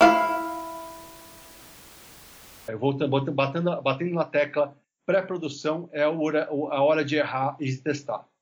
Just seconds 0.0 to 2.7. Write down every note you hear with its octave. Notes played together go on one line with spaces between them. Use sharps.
E4 F5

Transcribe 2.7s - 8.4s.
Eu vou batendo, batendo na tecla pré-produção é a hora, a hora de errar e de testar.